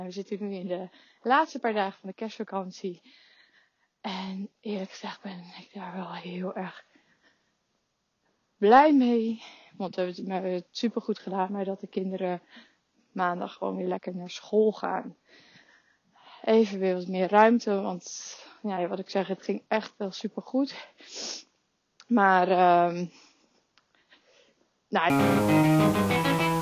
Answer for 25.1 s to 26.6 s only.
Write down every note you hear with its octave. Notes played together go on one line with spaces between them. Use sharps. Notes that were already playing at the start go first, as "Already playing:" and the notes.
Already playing: C#3
G#2 G3
G#2
D#3
D#3
G2 G#3
G2 G#3
E3 B3
E3 C#4
E3 E4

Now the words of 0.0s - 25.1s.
we zitten nu in de laatste paar dagen van de kerstvakantie. En eerlijk gezegd ben ik daar wel heel erg blij mee. Want we hebben het super goed gedaan, maar dat de kinderen maandag gewoon weer lekker naar school gaan. Even weer wat meer ruimte, want ja, wat ik zeg, het ging echt wel super goed. Maar, um, nou